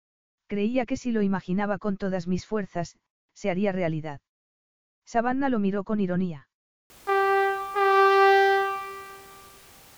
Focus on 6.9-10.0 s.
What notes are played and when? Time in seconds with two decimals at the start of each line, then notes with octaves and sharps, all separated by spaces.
7.08 G4
7.76 G4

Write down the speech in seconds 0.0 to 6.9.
Creía que si lo imaginaba con todas mis fuerzas, se haría realidad. Savannah lo miró con ironía.